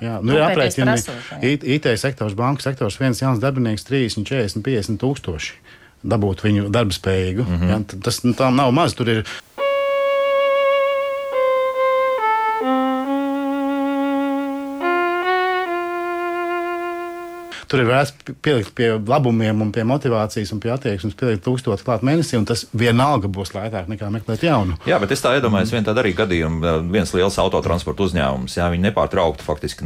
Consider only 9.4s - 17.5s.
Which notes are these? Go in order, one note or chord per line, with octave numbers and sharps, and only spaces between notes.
C#5
C5
C5
A4
C4
C#4
F4
F#4
F4